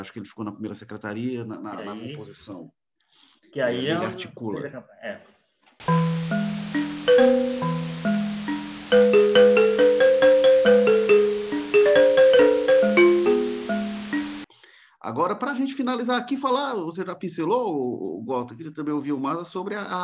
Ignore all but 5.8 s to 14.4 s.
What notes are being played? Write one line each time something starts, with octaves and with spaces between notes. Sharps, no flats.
E3
G#3
D4
B4
B3 C5
E3
G#3
D4
G#3 B4
G#4
G#3 B4
A4
D4 B4
C5
D4 C5
C5
G#3 B4
A4
G#3 G#4
D4
G#4
D5
D4 C5
C5
B4
D4 A4
C5
G#3
F4
B3 G#4
G#3
D4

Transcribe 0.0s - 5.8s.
Acho que ele ficou na primeira secretaria, na, na, na composição. Que aí é, ele articula. É.